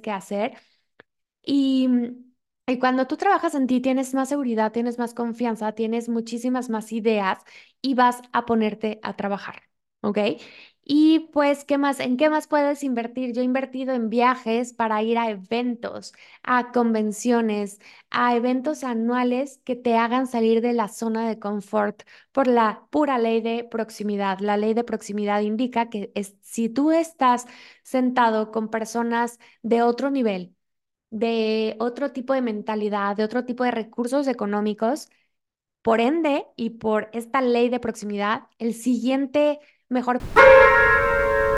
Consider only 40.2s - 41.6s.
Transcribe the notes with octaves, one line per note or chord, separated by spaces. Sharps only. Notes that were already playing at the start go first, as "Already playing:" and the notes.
A4 A#4 C5 C#5